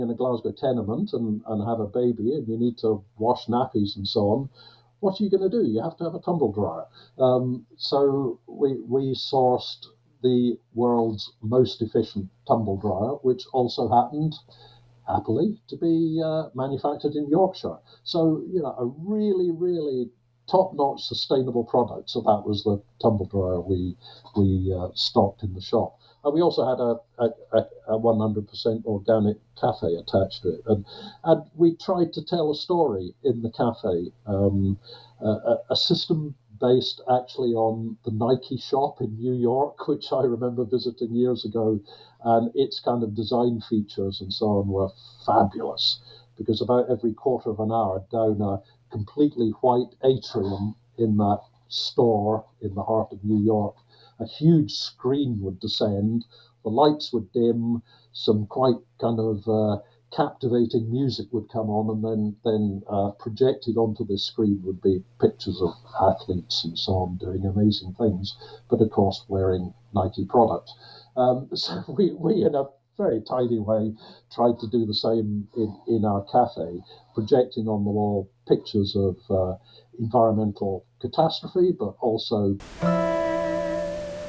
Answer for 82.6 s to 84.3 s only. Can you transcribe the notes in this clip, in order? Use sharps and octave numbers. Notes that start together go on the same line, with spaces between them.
F3 E4 D5 E6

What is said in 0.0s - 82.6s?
in a Glasgow tenement and, and have a baby and you need to wash nappies and so on, what are you going to do? You have to have a tumble dryer. Um, so we we sourced the world's most efficient tumble dryer, which also happened happily, to be uh, manufactured in Yorkshire. So, you know, a really, really top-notch sustainable product. So that was the tumble dryer we we uh, stocked in the shop. And we also had a, a, a 100% organic cafe attached to it. And, and we tried to tell a story in the cafe, um, a, a system based actually on the Nike shop in New York, which I remember visiting years ago. And its kind of design features and so on were fabulous because about every quarter of an hour down a completely white atrium in that store in the heart of New York, a huge screen would descend, the lights would dim, some quite kind of uh, captivating music would come on, and then then uh, projected onto the screen would be pictures of athletes and so on doing amazing things, but of course wearing Nike products. Um, so we, we in a very tidy way tried to do the same in, in our cafe, projecting on the wall pictures of uh, environmental catastrophe, but also